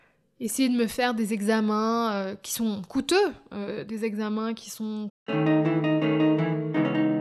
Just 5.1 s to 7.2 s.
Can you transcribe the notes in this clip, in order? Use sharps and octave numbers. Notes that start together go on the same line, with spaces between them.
D#3 A3 C#4
D#4
E3 E4
D#4
D#3 A3 C#4
D#4
E3 E4
C#3 E3 G#3 B3 D#4
C#4
D#4